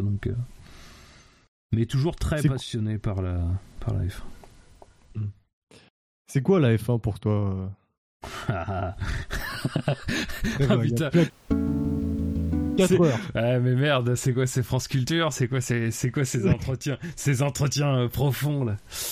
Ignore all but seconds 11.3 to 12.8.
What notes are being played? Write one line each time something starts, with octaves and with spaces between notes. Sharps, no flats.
E2 A3 C#4
D3
E2
E2
E2
E2
D2 B3 D4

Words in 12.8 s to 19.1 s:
Ouais, mais merde, c'est quoi ces France Culture C'est quoi c'est c'est quoi ces entretiens ces entretiens euh, profonds là